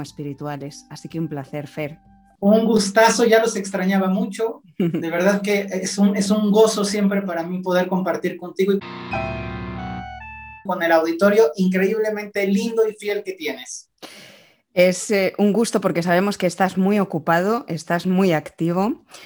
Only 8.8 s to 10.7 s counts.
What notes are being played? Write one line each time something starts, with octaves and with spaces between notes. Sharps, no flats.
F#2 B2 F4
C#2 A2 E5 G5 D#7
F#5
A5